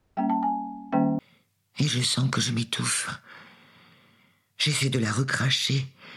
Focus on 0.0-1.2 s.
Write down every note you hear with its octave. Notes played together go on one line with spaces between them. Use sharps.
G3 A#3 C#4 G5
A5
G#5
D#3 G3 A#3 C#4 G5